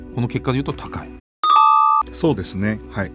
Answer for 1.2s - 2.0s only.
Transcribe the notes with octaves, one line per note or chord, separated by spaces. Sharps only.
D#6
D6
A5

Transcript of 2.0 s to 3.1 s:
そうですね。はい。